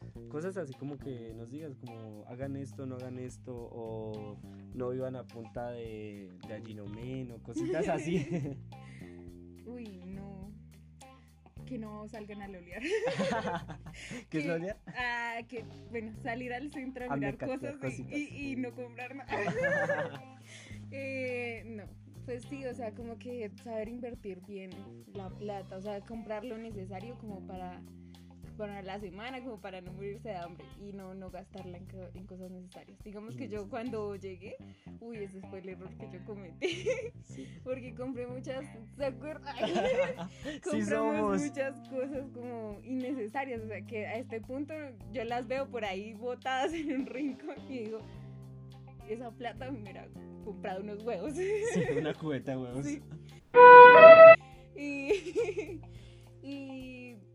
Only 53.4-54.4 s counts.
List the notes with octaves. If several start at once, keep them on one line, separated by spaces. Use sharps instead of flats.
B4
E5